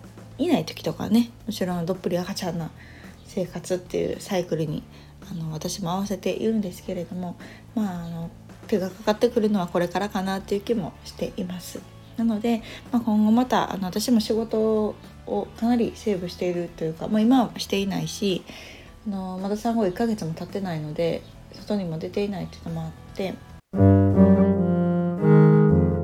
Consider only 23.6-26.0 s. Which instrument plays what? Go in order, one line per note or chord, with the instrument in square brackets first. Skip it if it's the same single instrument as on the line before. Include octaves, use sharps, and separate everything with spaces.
[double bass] G2
F#2 G3
F3
D#3 G#3
F2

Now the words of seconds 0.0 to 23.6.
いない時とかねもちろんどっぷり赤ちゃんな生活っていうサイクルにあの私も合わせているんですけれどもまああの手がかかってくるのはこれからかなっていう気もしています。なので、まあ、今後またあの私も仕事をかなりセーブしているというか、まあ、今はしていないし あのまだ産後1ヶ月も経ってないので 外にも出ていないっていうのもあって